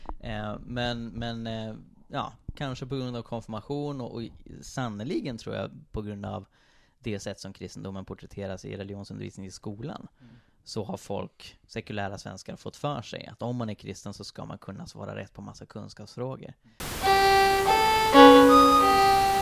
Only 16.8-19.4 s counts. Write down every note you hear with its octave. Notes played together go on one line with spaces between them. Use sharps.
G4
A4
C#4 B4
D#6
G4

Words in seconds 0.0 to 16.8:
Eh, men, men eh, ja, kanske på grund av konfirmation och, och sannoliken tror jag på grund av det sätt som kristendomen porträtteras i religionsundervisning i skolan. Mm. Så har folk, sekulära svenskar, fått för sig att om man är kristen så ska man kunna svara rätt på massa kunskapsfrågor.